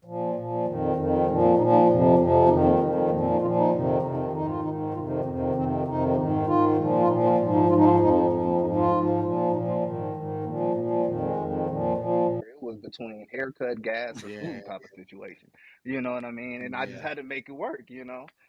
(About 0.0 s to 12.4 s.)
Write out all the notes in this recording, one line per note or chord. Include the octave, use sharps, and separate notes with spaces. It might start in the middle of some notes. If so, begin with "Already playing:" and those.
A#2 F3
A#2 F3
F2 D#3
F2 D#3
A#2 F3 G#3
C4
A#2 F3 D#4
D#4
F2 C3 F3
F2 C3 F3
F2 D#3 D#4
A#3
F2 D#3 G#3
G#3
A#2 F3 A#3
C4
D#4
A#2 F3 F4
D#4
F2 C3 D#3
F2 C3 D#3 D#4
C4
G#2 D#3 D#4
F4
G#2 D#3 D#4
F2 C3 D#3 F4
D#4
F2 C3 D#3 C4
D#4
F2 C3 D#3 C4
F2 C3 D#3 D#4
G#2 D#3
G#2 D#3 F4
A#2 F3
F4
A#2 F3 D#4
F4
G#2 F3 G#3
D#4
G#2 F3 F4
D#4
F4
F2 F3 D#4
F2 F3
A#3
G#2 F3 D#4
F4
G#2 F3
A#2 F3
A#2 F3 D#4
F4
G#2 D#3
G#2 D#3
A#2 F3 A#3
G#3
A#2 F3 A#3
G#3
F2 D#3 F3
G#3
F2 D#3
A#2 F3
A#2 F3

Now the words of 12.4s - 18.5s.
It was between haircut, gas, or yeah. food type of situation. You know what I mean? And I just had to make it work. You know,